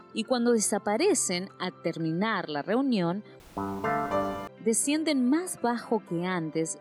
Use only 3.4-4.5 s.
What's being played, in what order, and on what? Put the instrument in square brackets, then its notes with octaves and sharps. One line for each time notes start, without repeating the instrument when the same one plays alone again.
[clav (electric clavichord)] G2
[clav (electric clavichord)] D3 A3 [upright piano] F5
[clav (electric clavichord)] G2 [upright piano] D5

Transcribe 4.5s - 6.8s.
descienden más bajo que antes,